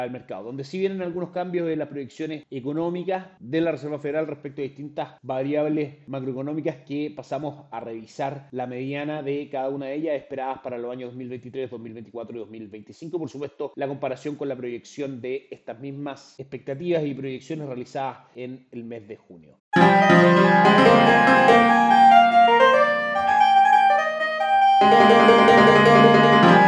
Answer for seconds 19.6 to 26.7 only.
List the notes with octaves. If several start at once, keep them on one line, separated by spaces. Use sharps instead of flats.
G#5
F3
G3 G5
D#5
F3
C5
G3
G#5
G#3 G5
C4
A#3
A#3 G#5
C4
A#3 G5
G#5
G5
F5
F5
A#4
C5
D5
G5
G#5
G5
G5
G#5
G5
D5
D#5
D#5
G5
G5
G#3
A#3
G#3
A#3
G#3
A#3
G#3
A#3
G#3
A#3
G#3
A#3
G#3
A#3
G#3
A#3
G#3
F3 G5
G3 G#5